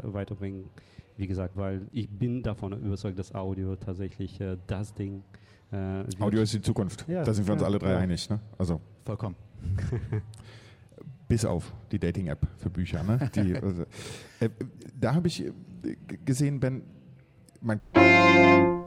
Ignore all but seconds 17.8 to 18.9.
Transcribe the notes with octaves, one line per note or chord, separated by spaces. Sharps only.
G2 F3 C#4 E4 F4 C5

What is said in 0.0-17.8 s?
weiterbringen? Wie gesagt, weil ich bin davon überzeugt, dass Audio tatsächlich äh, das Ding Audio ist die Zukunft. Ja, da sind wir uns alle drei ja. einig. Ne? Also vollkommen. Bis auf die Dating-App für Bücher. Ne? Die, also, da habe ich gesehen, Ben, man